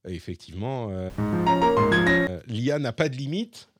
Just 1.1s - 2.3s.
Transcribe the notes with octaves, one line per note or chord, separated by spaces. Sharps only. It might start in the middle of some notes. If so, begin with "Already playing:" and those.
G#2
F3
C#4 A#5
A#3 A#5
G#2 C6
F3 G#6
C#4 A#6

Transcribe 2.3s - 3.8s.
l'IA n'a pas de limite.